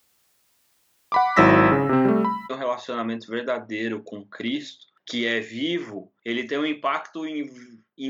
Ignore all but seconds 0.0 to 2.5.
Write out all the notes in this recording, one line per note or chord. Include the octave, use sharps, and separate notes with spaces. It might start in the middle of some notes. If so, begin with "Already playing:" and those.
F#5 B5 D6
G#1 F#3 E4 E6 A#6 B6
C#3
C3 C4
G3 A3
B5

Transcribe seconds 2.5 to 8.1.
um relacionamento verdadeiro com Cristo, que é vivo, ele tem um impacto em, em